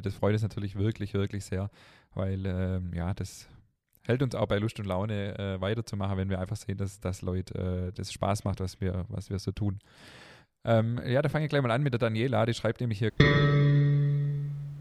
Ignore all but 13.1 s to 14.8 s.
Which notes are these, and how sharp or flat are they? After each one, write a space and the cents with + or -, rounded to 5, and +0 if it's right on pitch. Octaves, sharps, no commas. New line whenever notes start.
D3 -40